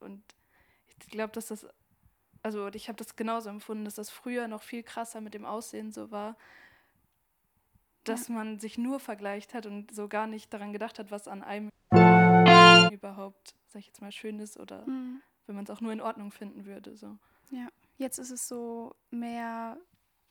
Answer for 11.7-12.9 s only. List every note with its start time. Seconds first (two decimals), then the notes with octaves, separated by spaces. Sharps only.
11.92 A2 F3 A4 F#5
12.48 F4 F6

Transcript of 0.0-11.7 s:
Und ich glaube, dass das also ich habe das genauso empfunden, dass das früher noch viel krasser mit dem Aussehen so war, dass ja. man sich nur vergleicht hat und so gar nicht daran gedacht hat, was an einem